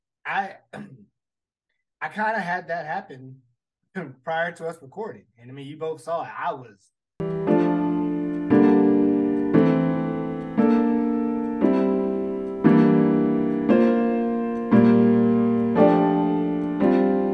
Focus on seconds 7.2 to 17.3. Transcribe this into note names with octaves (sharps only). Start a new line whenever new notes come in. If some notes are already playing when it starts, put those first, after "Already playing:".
Already playing: E3 G3
F3 A3 D4 F4
D3 G3 A#3 D4
E3 A3 C4
A#3 D4 A4
G3 C4 E4
E3 G3 A#3 D4
A#3 F4 C5
A#2 G3 A#3
F3 A3 D4 G4 D5
G3 C4 F4